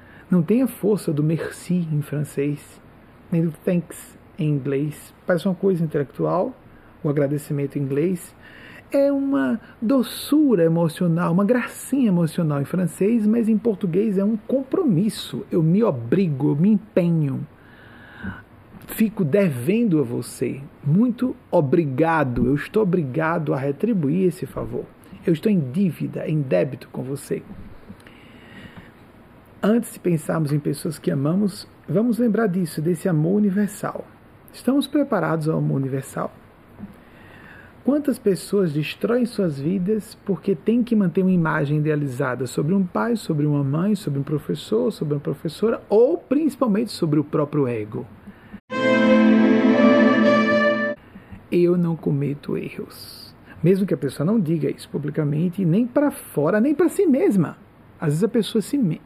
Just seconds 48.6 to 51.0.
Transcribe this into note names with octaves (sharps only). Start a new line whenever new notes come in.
B2 A3 C4 E4 C5
D5
D5